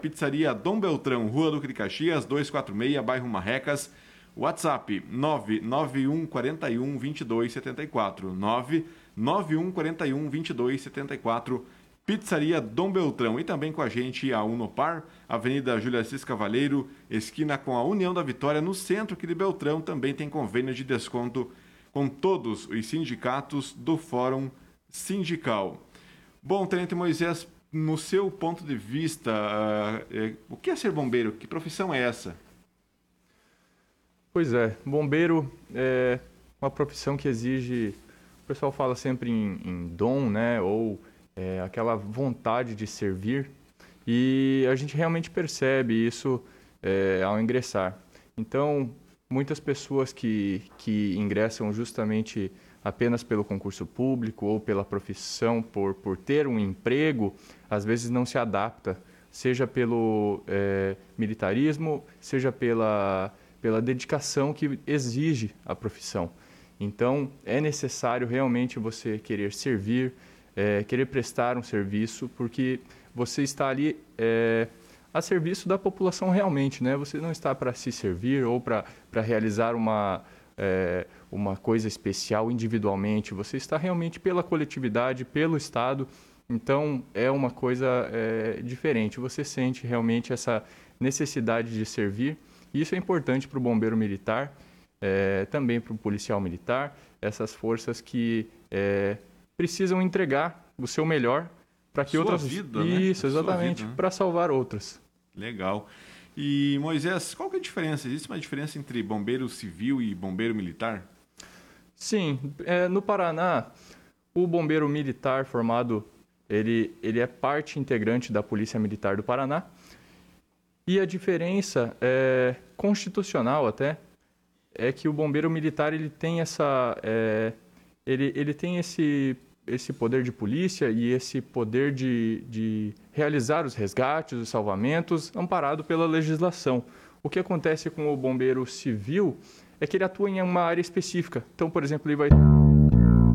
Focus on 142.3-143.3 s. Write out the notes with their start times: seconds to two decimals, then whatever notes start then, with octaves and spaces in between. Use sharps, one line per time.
142.31 D2
142.92 A#1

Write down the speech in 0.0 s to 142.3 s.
pizzaria Dom Beltrão, Rua do Caxias, 246, bairro Marrecas. WhatsApp 991 41 22 74 991 41 22 74 Pizzaria Dom Beltrão e também com a gente a Unopar, Avenida Júlia Cis Cavaleiro, esquina com a União da Vitória, no centro aqui de Beltrão, também tem convênio de desconto com todos os sindicatos do Fórum Sindical. Bom, Tenente Moisés, no seu ponto de vista, uh, o que é ser bombeiro? Que profissão é essa? Pois é, bombeiro é uma profissão que exige, pessoal fala sempre em, em dom, né, ou é, aquela vontade de servir, e a gente realmente percebe isso é, ao ingressar. Então, muitas pessoas que, que ingressam justamente apenas pelo concurso público ou pela profissão, por, por ter um emprego, às vezes não se adapta, seja pelo é, militarismo, seja pela pela dedicação que exige a profissão. Então, é necessário realmente você querer servir, é, querer prestar um serviço, porque você está ali é, a serviço da população realmente, né? Você não está para se servir ou para realizar uma, é, uma coisa especial individualmente, você está realmente pela coletividade, pelo Estado. Então é uma coisa é, diferente. Você sente realmente essa necessidade de servir. Isso é importante para o bombeiro militar, é, também para o policial militar, essas forças que é, precisam entregar o seu melhor para que Sua outras vida, né? isso Sua exatamente né? para salvar outras. Legal. E Moisés, qual que é a diferença? Existe uma diferença entre bombeiro civil e bombeiro militar? Sim, é, no Paraná, o bombeiro militar formado, ele, ele é parte integrante da Polícia Militar do Paraná. E a diferença é constitucional até é que o bombeiro militar ele tem essa é, ele, ele tem esse esse poder de polícia e esse poder de, de realizar os resgates, os salvamentos, amparado pela legislação. O que acontece com o bombeiro civil é que ele atua em uma área específica. Então, por exemplo, ele vai